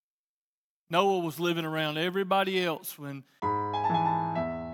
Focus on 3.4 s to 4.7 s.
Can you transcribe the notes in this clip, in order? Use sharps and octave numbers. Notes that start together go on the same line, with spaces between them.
G#2 B5
G#5
A5
E3 G#5
A5
E2 E5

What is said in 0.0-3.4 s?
Noah was living around everybody else when,